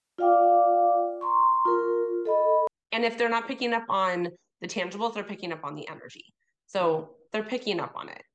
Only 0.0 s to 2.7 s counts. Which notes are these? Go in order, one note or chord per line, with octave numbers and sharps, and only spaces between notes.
F4 D5 F5 G5 D6
A#5 C6 C#6
F4 A#4
A4 D#5 B5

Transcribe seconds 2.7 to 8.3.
And if they're not picking up on the tangibles they're picking up on the energy. So they're picking up on it.